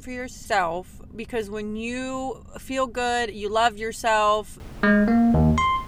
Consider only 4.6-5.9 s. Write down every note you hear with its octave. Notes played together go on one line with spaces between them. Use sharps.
G#3
A#3
D#2
C6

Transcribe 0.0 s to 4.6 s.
for yourself because when you feel good, you love yourself,